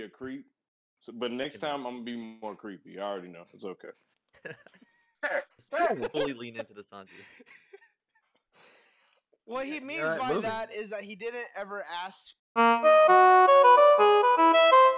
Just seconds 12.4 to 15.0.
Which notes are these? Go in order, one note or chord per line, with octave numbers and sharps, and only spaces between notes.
A#3
D#5
F#4
C#5
B4
D5
G#4
B4
E4
E5
C5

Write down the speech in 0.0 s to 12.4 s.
a creep, so, but next time I'm gonna be more creepy. I already know it's okay. just fully lean into the Sanji. What he means right, by moving. that is that he didn't ever ask